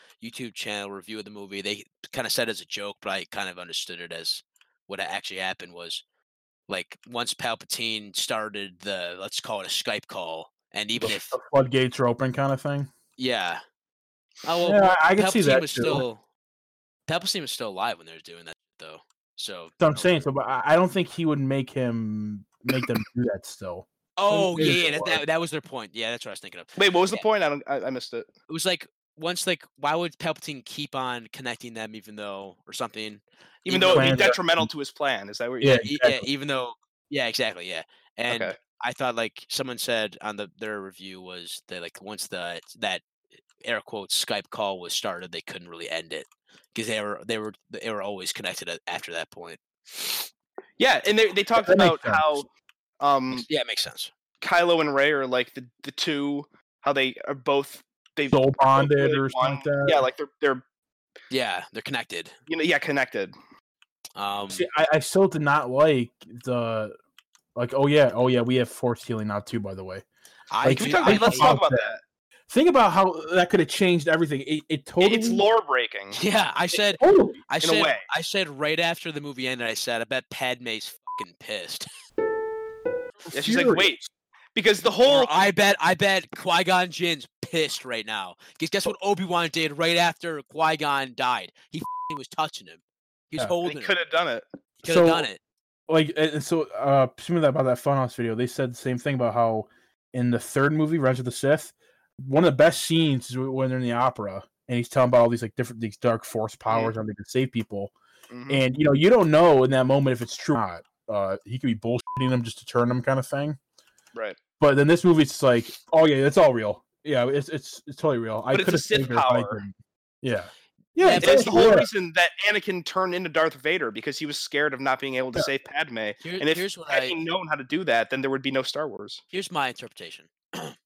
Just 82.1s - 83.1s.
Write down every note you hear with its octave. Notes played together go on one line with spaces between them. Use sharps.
A4
B4